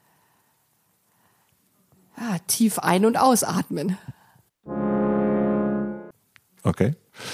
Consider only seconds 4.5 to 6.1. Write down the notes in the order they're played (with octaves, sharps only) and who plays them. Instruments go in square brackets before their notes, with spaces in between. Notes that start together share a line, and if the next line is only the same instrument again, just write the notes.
[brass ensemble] D2 C#3 F3 G#3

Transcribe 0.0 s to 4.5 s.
Ah, tief ein- und ausatmen.